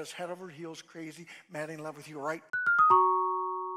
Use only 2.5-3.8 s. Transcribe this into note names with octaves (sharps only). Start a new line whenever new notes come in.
F#6
F6
D#6
F#4 A#5 C#6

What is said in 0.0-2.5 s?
is head over heels crazy, mad in love with you right